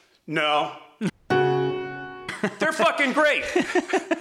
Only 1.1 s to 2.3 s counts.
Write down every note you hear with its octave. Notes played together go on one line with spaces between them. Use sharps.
C#3 F#4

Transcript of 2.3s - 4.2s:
they're fucking great.